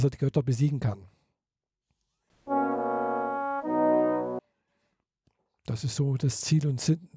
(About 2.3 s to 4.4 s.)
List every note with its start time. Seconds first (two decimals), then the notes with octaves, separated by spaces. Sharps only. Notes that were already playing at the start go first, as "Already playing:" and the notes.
2.47 B2 A#3 C#4
2.76 C#4
3.62 B2 F#3 B3 D#4